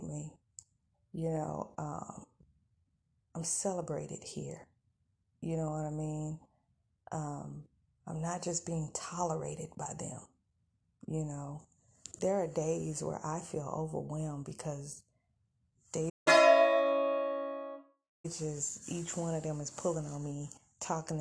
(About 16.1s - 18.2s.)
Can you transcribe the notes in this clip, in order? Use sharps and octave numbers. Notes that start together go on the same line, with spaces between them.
C#4 E4 D#5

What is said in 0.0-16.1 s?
me. You know, um, I'm celebrated here. You know what I mean? Um, I'm not just being tolerated by them. You know, there are days where I feel overwhelmed because they